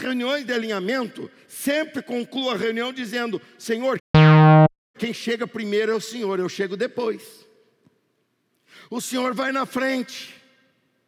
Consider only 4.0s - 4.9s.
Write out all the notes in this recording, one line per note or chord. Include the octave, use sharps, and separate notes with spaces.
D#3